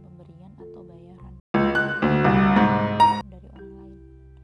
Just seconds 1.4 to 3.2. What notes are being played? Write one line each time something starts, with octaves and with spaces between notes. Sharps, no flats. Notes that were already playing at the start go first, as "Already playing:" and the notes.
C#2
F#6
D2
C2
G#2
A#5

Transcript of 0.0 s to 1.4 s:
pemberian atau bayaran